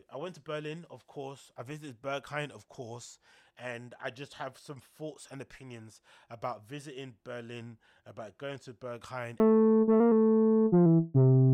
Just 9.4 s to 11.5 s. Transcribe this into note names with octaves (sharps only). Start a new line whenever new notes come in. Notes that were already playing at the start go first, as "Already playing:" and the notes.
Already playing: A3
A3
A#3
A3
F3
E3
C3